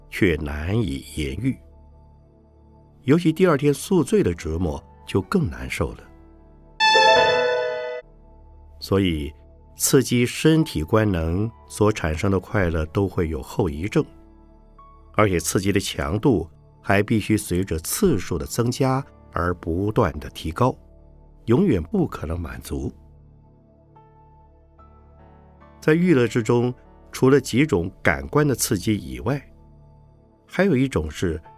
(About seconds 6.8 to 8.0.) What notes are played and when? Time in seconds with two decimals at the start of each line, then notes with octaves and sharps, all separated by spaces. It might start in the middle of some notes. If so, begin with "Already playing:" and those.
Already playing: A5
6.94 A4 C5
7.07 E5
7.16 B4 D#5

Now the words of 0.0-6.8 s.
却难以言喻，尤其第二天宿醉的折磨就更难受了。